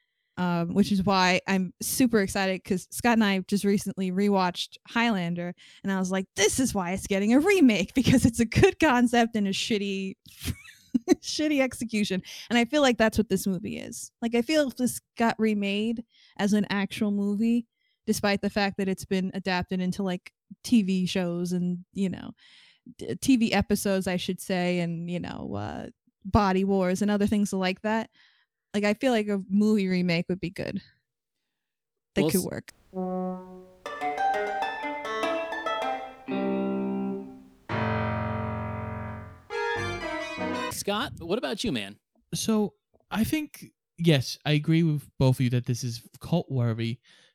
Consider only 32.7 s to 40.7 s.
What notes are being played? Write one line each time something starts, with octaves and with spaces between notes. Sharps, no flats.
F#3
D5
D3
G5
G#3
G5
A5
D4
A3
E4
A5
E5
C4
C3 G3
F1 A2
G#4 A#4 G#5 A5
G1 F4 D6 G6 C7
D#4 E4 B5
B5 C#6 D#6 B6
F#2 B3 D#4
B4 C5 F#6 A#6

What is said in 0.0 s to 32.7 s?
um, which is why I'm super excited because Scott and I just recently rewatched Highlander, and I was like, "This is why it's getting a remake because it's a good concept and a shitty, shitty execution." And I feel like that's what this movie is. Like, I feel if this got remade as an actual movie, despite the fact that it's been adapted into like TV shows and you know, d- TV episodes, I should say, and you know, uh, Body Wars and other things like that. Like I feel like a movie remake would be good. That Well, could work.